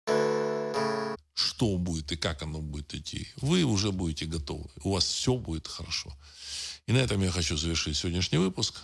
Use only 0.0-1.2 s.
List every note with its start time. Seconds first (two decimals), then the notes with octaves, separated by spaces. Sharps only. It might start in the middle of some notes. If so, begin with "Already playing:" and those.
0.08 D2 D3 E3
0.74 A2 C#3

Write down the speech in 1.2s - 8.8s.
что будет и как оно будет идти, вы уже будете готовы. У вас все будет хорошо. И на этом я хочу завершить сегодняшний выпуск.